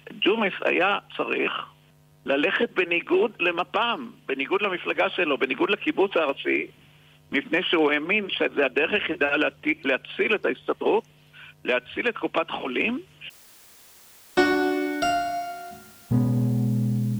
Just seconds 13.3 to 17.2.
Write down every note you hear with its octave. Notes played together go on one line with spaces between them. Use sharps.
D4 F#4
F5
B2 G#3 B3 C#4